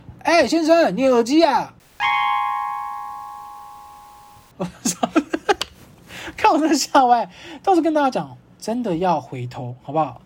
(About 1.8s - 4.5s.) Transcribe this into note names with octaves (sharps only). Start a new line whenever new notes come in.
G#5 A#5 C6 C#6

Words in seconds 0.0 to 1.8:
：“哎，先生，你耳机啊？